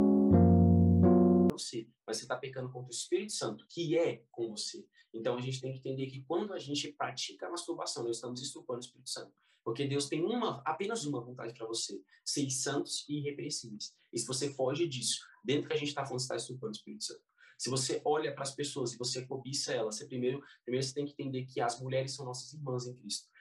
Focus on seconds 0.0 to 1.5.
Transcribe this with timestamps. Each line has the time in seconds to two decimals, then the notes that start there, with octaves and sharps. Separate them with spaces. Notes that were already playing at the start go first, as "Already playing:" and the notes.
Already playing: G#3 C#4 F#4
0.31 F#2 F3 A#3
1.03 F#3 B3 F4